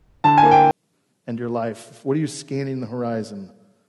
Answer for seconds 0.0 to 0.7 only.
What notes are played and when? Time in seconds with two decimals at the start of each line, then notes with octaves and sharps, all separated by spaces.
0.24 D3 A5
0.38 G#5
0.43 A#3
0.51 G5